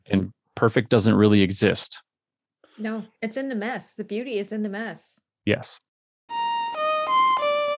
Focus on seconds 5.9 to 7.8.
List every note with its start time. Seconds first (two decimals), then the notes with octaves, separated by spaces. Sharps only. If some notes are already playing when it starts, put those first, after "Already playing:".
6.32 A#5
6.77 D#5
7.09 C6
7.40 D5